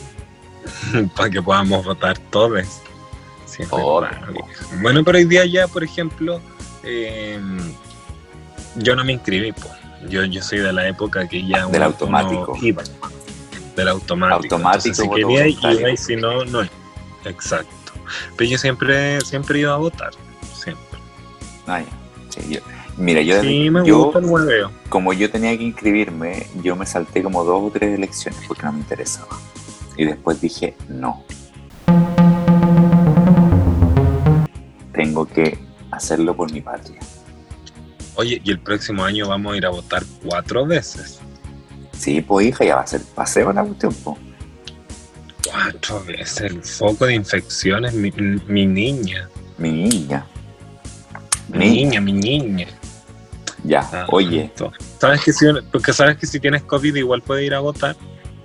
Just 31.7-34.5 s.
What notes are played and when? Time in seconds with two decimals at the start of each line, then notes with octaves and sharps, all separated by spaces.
31.88 F3
32.18 F3
32.47 F3
32.62 F3
32.77 F3
32.92 F3
33.07 D#3
33.17 F3
33.27 F#3
33.37 F3
33.52 F#2
33.67 F2
33.82 F2
33.96 C#3
34.26 D#3